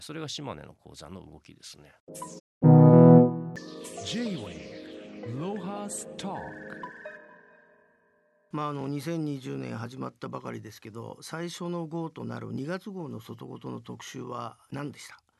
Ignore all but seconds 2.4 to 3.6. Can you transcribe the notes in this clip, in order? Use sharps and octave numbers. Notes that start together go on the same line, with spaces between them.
B2 D#3 B3
E3